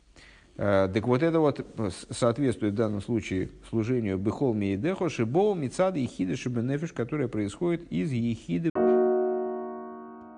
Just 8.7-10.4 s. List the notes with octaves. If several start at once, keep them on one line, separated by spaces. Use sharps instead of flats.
A#3 D#4 F#4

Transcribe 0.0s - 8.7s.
так вот это вот соответствует в данном случае служению Бехол Мейдехо, Шибол, Мицада, Ехида, Шибенефиш, которое происходит из Ехиды